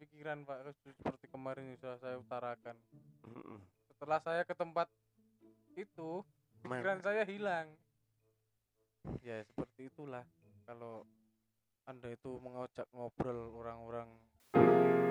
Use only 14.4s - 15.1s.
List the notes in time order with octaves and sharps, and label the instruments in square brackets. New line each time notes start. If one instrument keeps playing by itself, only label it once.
[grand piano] C3 F3 A#3 F4 G#4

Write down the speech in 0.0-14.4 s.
pikiran pak seperti kemarin yang sudah saya utarakan Mm-mm. setelah saya ke tempat itu pikiran Mana? saya hilang ya seperti itulah kalau anda itu mengajak ngobrol orang-orang